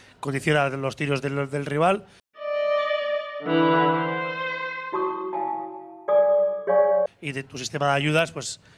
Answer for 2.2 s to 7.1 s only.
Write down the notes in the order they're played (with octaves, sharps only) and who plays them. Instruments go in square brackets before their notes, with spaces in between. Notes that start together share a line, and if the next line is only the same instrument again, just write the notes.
[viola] D5 D#5
D3 E3
C5
[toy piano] E4 F#4 A5 C#6 D#6
E4 F5 G#5 A5
A4 D5 G#5 D6 D#6
G#4 C#5 D5 F5 G#5 C#6